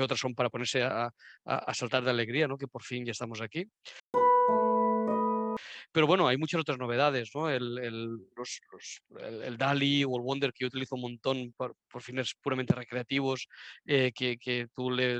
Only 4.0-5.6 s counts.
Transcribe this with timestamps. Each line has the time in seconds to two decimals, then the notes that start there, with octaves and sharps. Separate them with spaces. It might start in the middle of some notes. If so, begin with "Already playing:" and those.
4.14 B4
4.48 A3
5.07 D#5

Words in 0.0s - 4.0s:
otras son para ponerse a, a, a, saltar de alegría, ¿no? Que por fin ya estamos aquí.